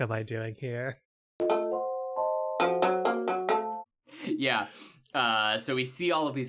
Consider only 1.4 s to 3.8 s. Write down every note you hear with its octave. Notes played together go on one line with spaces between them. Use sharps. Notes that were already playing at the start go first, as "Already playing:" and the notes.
Already playing: F4 A4 D#5
A3
C5 F#5 C6
C5 D#5 A5 C6
F3 F#4 A4 C5 F#5
F#3
A#3 F#4 A#4 C#5
F#3
A3 A4 C5 F5 A5